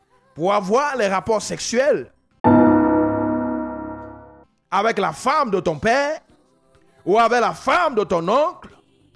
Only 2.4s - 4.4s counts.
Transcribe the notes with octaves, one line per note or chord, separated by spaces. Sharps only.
C#2 G#2 B3 A5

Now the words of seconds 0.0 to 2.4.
pour avoir les rapports sexuels